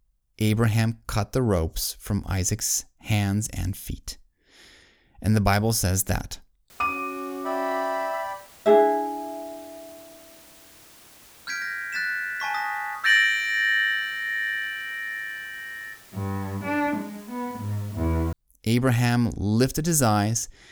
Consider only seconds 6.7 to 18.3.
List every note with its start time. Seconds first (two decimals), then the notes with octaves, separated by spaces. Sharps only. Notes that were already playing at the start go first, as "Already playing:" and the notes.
6.80 C#4 F#4 D6 D#7
7.45 D5 E5 G5 B5
8.66 D4 E4 G#4 E5
11.47 F6 G6 G#6 B6 D7
11.62 A#6
11.93 F#6 A6 B6 E7
12.40 G#5 A5 C#6 B6
12.54 D#6 A#6 B6
13.04 E6 G6 A6 A#6 D7 F#7
16.14 G2
16.64 D4
16.96 G#3
17.30 B3
17.58 G#2
17.95 E2